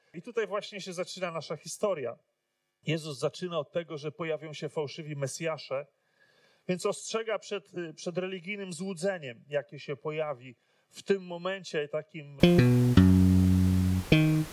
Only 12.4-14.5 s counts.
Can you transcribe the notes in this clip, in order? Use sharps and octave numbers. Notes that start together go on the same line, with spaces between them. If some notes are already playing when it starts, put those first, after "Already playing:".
F3
B2
F#2
D#3